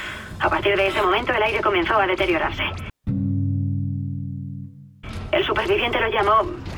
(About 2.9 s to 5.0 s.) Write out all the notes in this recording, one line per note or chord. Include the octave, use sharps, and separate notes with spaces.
G2 C#3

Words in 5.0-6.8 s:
El superviviente lo llamó